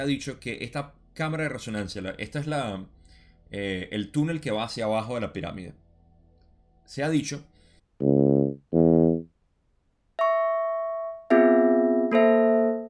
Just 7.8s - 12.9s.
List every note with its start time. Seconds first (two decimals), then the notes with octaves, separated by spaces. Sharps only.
8.00 C#2
8.73 E2
10.19 E5 C#6
11.30 B3 C4 F4 G#4 E5
12.12 A#3 A4 C5 E5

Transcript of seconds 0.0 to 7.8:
dicho que esta cámara de resonancia, esta es la, eh, el túnel que va hacia abajo de la pirámide. Se ha dicho